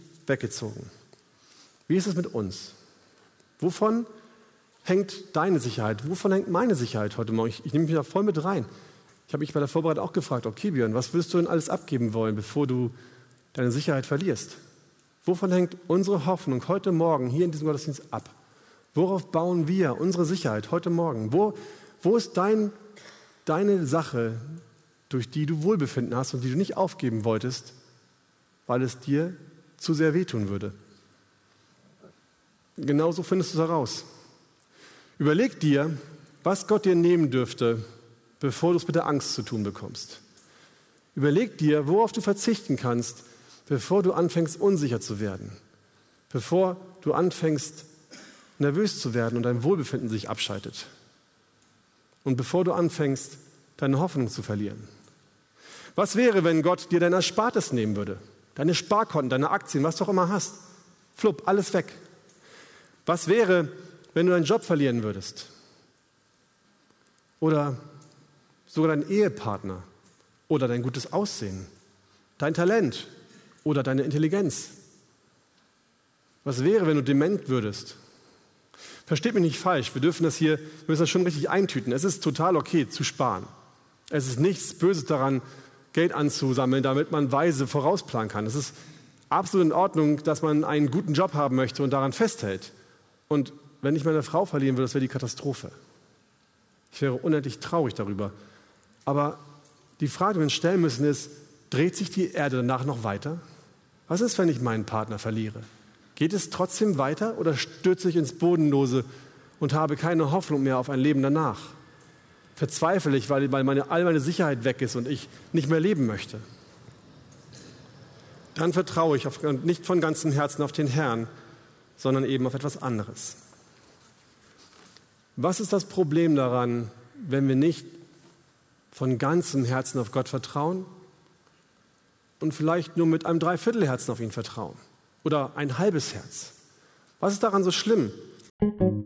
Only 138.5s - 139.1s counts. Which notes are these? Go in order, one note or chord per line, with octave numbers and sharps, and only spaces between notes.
G#3
G#2 F#3